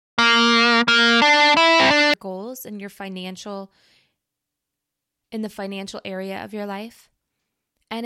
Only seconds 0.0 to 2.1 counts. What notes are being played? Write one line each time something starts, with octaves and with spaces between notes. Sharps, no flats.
A#3
A#3
D4
E4
C4
D4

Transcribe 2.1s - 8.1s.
goals in your financial in the financial area of your life? And